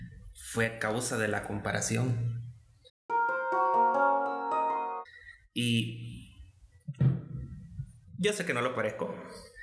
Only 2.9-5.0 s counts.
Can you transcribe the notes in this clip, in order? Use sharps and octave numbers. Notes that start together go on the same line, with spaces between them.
A#4
C5
F#4
A#3
C#4
E6
D#5
C6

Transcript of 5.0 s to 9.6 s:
Y yo sé que no lo parezco,